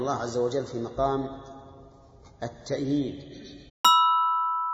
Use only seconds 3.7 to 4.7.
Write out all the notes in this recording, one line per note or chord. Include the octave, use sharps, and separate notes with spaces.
B5 E6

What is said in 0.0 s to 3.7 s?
الله عز وجل في مقام التأييد